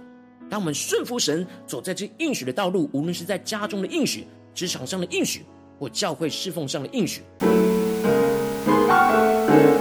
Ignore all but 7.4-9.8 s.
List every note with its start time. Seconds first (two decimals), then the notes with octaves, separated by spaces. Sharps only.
7.41 F#3 A3 E4
8.04 C#3 G#3 A#4
8.66 G#2 A#3 B3 G#4 C6
8.88 F#5 G5 A5 C#6 F6
9.09 A3 E5 F#5
9.48 D3 G#3 A#3 C#4 D#4 A4